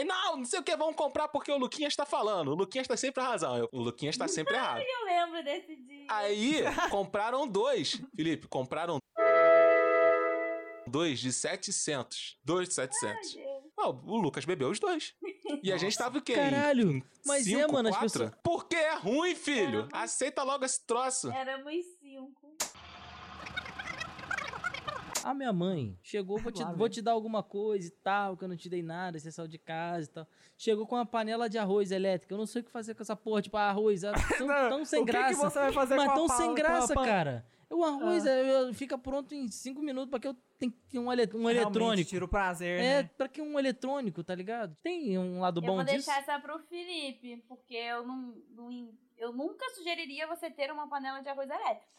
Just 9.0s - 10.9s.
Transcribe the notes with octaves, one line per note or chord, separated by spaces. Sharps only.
E4 G#4 A4 B4 E5